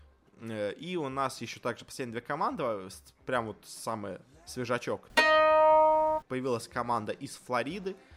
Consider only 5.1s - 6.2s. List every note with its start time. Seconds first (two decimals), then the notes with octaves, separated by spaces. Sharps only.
5.17 D#4 D#5